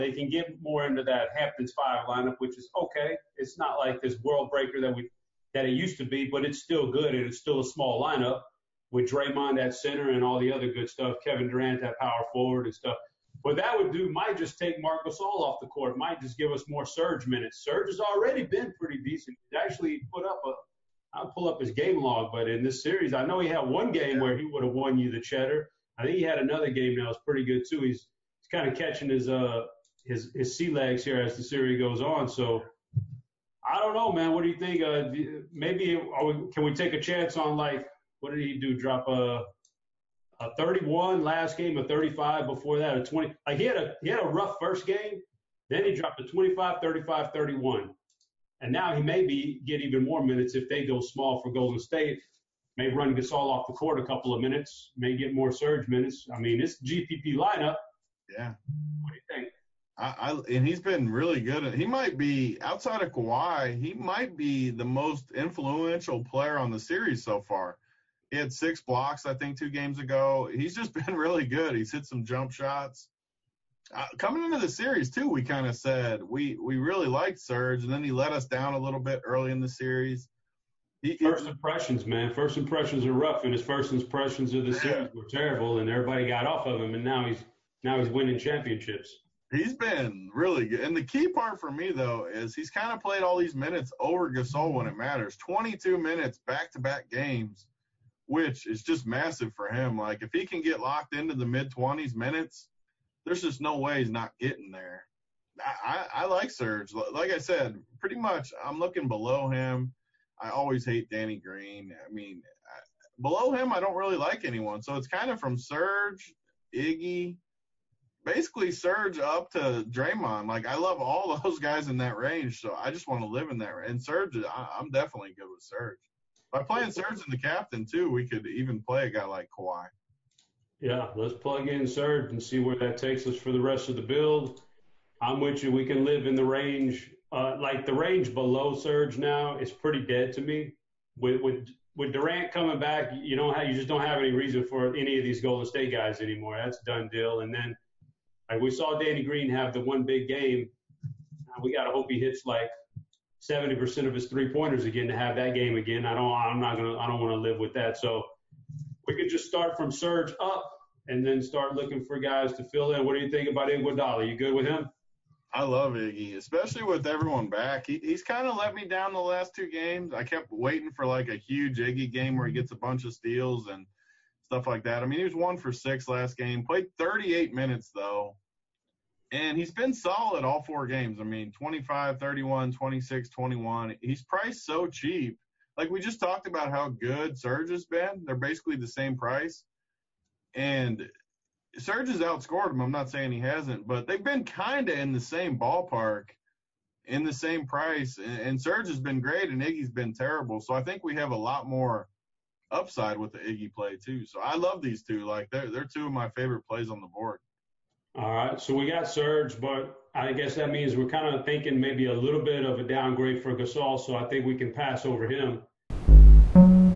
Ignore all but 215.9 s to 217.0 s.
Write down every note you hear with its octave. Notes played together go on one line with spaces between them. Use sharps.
G#1
F#3